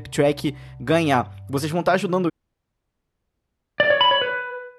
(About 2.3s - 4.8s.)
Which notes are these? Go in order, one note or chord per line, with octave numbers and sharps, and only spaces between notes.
D5
C#5
B5
C#5
B4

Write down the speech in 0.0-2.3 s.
Track ganhar. Vocês vão estar tá ajudando